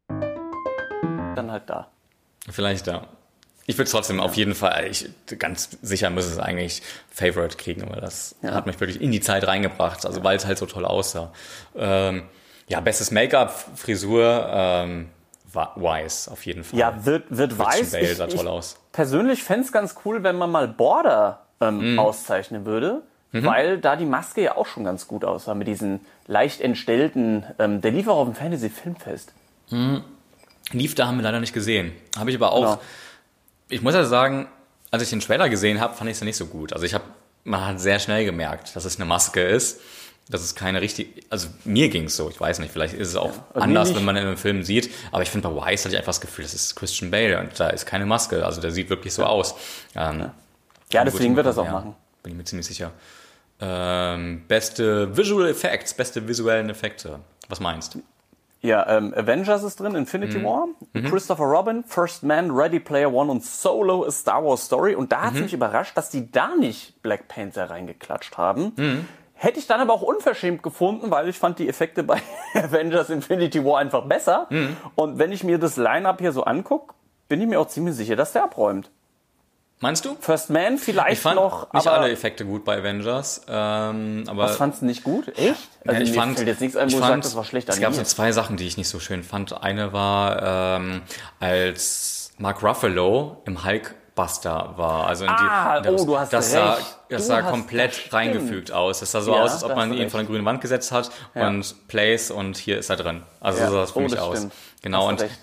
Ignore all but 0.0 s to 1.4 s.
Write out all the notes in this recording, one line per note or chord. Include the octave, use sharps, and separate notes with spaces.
G#1
D5
E4
C6
C5
G6
G#4
E3
F2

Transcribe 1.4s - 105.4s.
dann halt da. Vielleicht ja. Ich würde trotzdem auf jeden Fall, ich ganz sicher muss es eigentlich Favorite kriegen, weil das Ja. hat mich wirklich in die Zeit reingebracht, also weil es halt so toll aussah. Ähm, ja, bestes Make-up, Frisur, ähm, Wise auf jeden Fall. Ja, wird, wird weiß. Bale sah toll aus. persönlich fände es ganz cool, wenn man mal Border ähm, Mhm. auszeichnen würde, weil da die Maske ja auch schon ganz gut aussah mit diesen leicht entstellten, ähm, der lief auch auf dem Fantasy Filmfest. Lief da haben wir leider nicht gesehen. Habe ich aber auch. Genau. Ich muss ja sagen, als ich den Trailer gesehen habe, fand ich es ja nicht so gut. Also ich habe, man hat sehr schnell gemerkt, dass es eine Maske ist. Das ist keine richtige, also mir ging es so, ich weiß nicht, vielleicht ist es auch also mir anders, wenn man in einem Film sieht, aber ich finde bei Wise hatte ich einfach das Gefühl, das ist Christian Bale und da ist keine Maske, also der sieht wirklich so aus. Ähm, Ja, deswegen wird das auch ja, machen. Bin ich mir ziemlich sicher. Ähm, beste Visual Effects, beste visuellen Effekte. Was meinst du? Ja, ähm, Avengers ist drin, Infinity War, Christopher Robin, First Man, Ready Player One und Solo, A Star Wars Story. Und da hat mich überrascht, dass die da nicht Black Panther reingeklatscht haben. Hätte ich dann aber auch unverschämt gefunden, weil ich fand die Effekte bei Avengers Infinity War einfach besser. Und wenn ich mir das Line-Up hier so angucke, bin ich mir auch ziemlich sicher, dass der abräumt. Meinst du? First Man vielleicht Ich fand noch, nicht alle Effekte gut bei Avengers, ähm, aber was fandst du nicht gut? Echt? Also Ja, ich fand, fällt jetzt nichts ein, wo ich fand, sage, das war schlecht Es gab so zwei Sachen, die ich nicht so schön fand. Eine war, ähm, als Mark Ruffalo im Hulkbuster war. Also in Ah, die, das, oh, du hast das sah, das Du sah komplett reingefügt aus. Das sah so Ja, aus, als ob man ihn recht. von der grünen Wand gesetzt hat und Place und hier ist er drin. Also Ja. so sah das für Oh, mich das aus. stimmt. Genau, und recht.